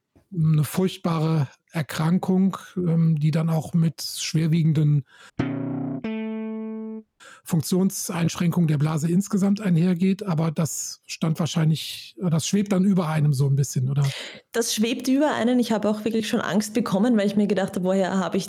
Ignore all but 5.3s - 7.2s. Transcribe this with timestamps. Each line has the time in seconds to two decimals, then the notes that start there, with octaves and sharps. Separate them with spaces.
5.39 B2 D#3 C#4
6.04 A3